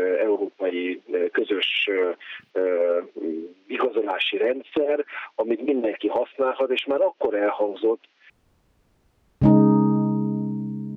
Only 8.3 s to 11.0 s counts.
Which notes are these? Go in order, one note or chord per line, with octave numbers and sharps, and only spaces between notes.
C#3 G#3 D#4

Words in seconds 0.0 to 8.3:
európai közös igazolási rendszer, amit mindenki használhat, és már akkor elhangzott,